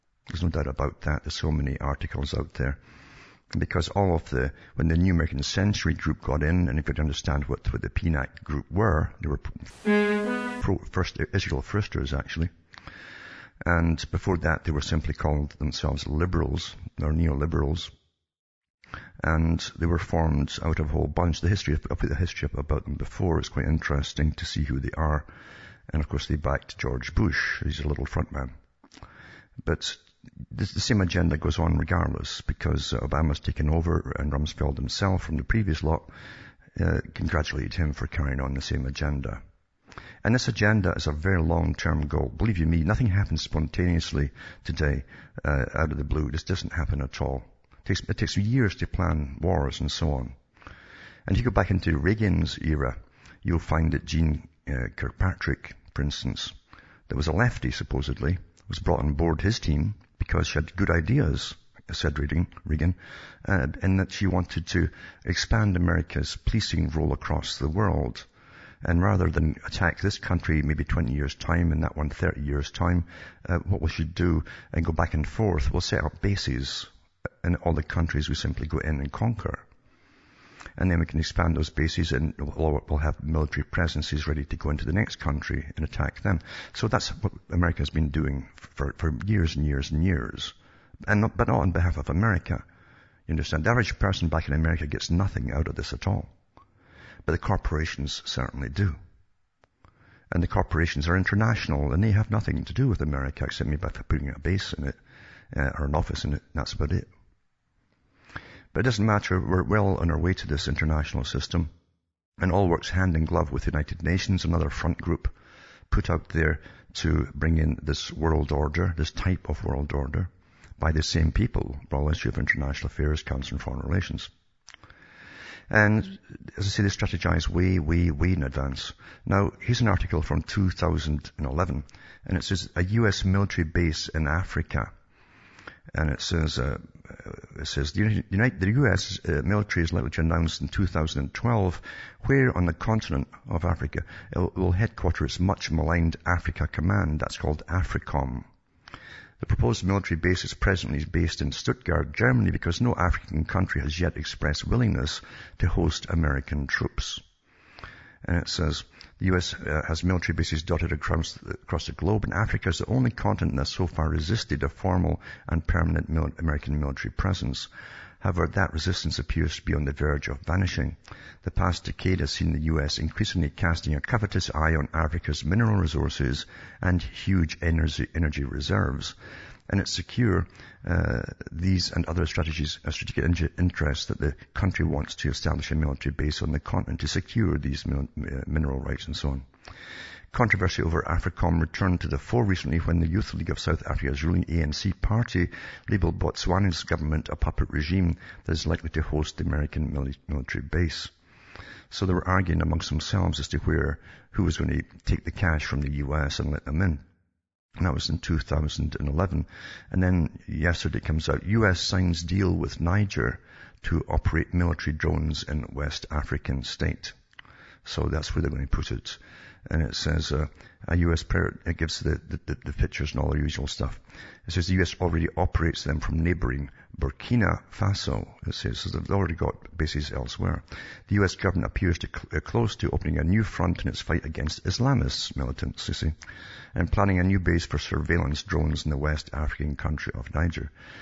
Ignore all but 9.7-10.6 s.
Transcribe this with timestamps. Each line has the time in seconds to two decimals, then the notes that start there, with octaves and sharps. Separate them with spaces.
9.88 G#3
10.25 B3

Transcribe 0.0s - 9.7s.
There's no doubt about that. There's so many articles out there. Because all of the, when the New American Century group got in, and if you could understand what, what the PNAC group were, they were